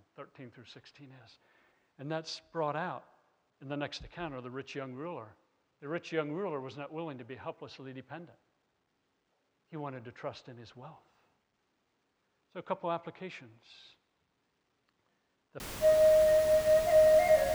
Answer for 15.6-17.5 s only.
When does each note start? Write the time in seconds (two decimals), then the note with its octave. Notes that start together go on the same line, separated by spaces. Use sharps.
15.81 D#5
16.86 F5
16.91 D#5
17.19 F5
17.28 D#5
17.36 C#5